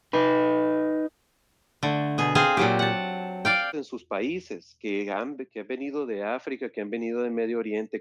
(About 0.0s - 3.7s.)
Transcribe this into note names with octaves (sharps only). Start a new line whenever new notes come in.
D#4 B4
D3 A3
B2 G#4
C4 G#4 F5
A#2 F#3 G4
F#5 A5
D5 F5 G5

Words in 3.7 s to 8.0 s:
en sus países, que han, que han venido de África, que han venido de Medio Oriente,